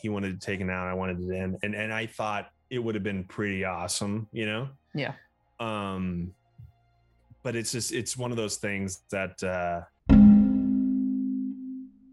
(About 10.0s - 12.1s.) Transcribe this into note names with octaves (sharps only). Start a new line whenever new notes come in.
G#3 C4